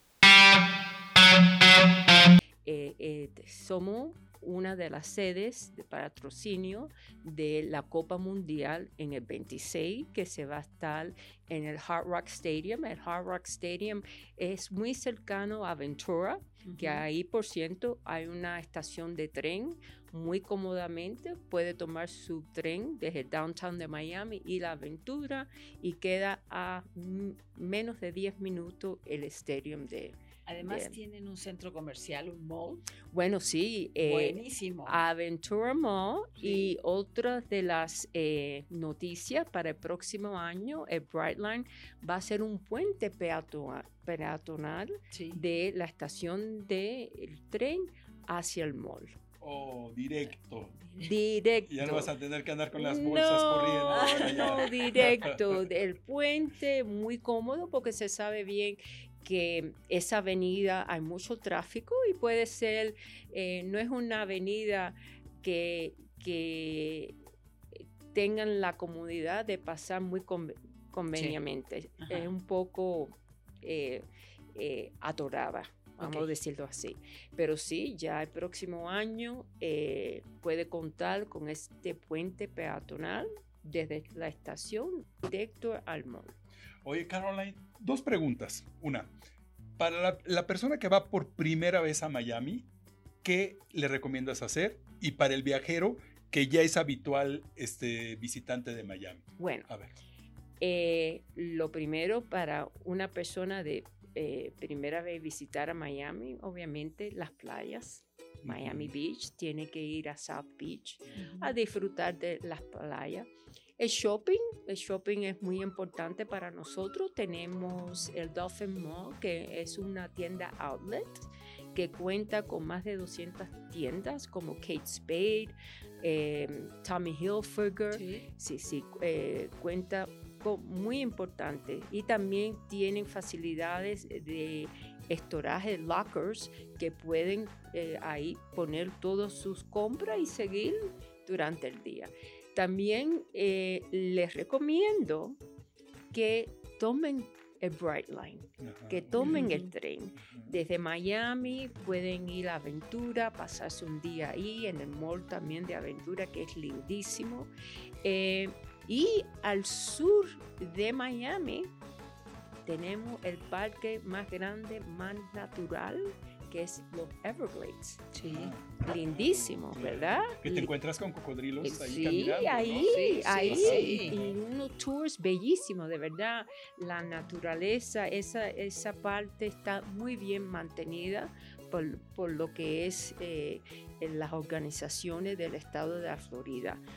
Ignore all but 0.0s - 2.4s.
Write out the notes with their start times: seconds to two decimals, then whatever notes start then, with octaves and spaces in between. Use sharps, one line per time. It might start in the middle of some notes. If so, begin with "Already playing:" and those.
0.23 G3
1.17 F#3
1.62 F#3
2.09 F3